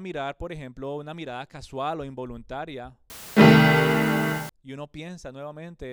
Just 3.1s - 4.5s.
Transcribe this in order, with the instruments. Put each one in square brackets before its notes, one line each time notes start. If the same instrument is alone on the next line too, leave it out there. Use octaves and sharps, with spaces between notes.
[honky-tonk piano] C2 D#3 G3 A3